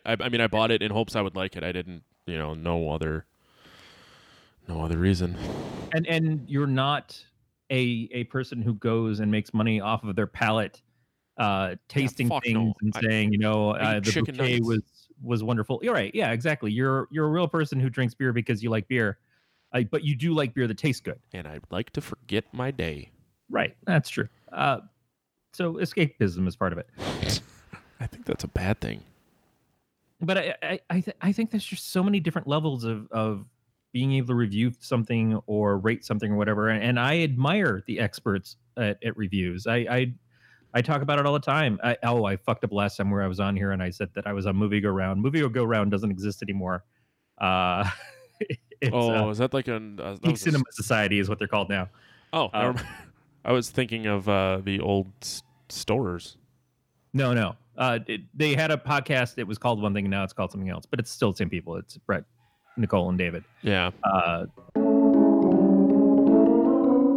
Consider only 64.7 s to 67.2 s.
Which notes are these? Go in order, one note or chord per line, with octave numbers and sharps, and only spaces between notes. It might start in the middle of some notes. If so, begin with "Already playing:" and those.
A3 C#4
G#3 E4
F#3
G3 C#4
G#3 C#4
G#3
A3 E4
A#3
C4 C#4
B3